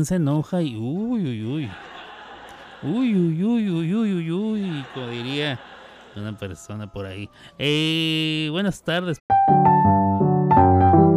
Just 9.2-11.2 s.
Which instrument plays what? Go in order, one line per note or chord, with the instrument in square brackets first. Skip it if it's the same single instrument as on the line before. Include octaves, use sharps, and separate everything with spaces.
[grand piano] G5
D3 F#3 G5
A5
G2
D3 F#3
A5
F#2 G5
G5
E3 G3